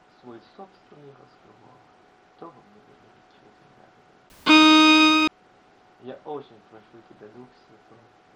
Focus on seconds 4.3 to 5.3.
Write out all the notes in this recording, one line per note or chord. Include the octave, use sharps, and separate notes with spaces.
D#4 D#6